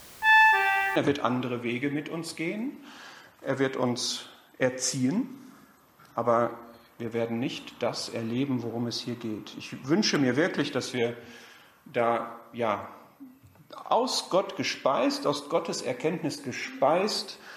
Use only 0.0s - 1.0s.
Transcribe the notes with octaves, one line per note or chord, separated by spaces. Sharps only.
A5
G4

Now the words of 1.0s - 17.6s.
Er wird andere Wege mit uns gehen. Er wird uns erziehen aber wir werden nicht das erleben, worum es hier geht. Ich wünsche mir wirklich, dass wir da, ja, aus Gott gespeist, aus Gottes Erkenntnis gespeist,